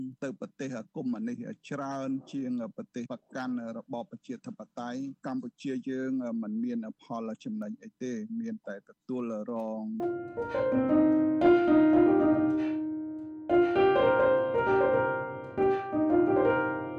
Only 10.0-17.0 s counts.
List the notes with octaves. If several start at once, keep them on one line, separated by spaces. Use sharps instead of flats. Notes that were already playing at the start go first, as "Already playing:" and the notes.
Already playing: F4
A#4
C5
C4
D#4
F4
D#4
F4
G4
D#4
D#4
F4
G4
C5
A#4
C5
A#4
G4
C5
A#4
G4
D#4
F4
G4
C5
A#4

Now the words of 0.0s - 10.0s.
ទៅប្រទេសកុម្មុយនីសច្រើនជាងប្រទេសបកកាន់របបប្រជាធិបតេយ្យកម្ពុជាយើងមិនមានផលចំណេញអីទេ មានតែទទួលរង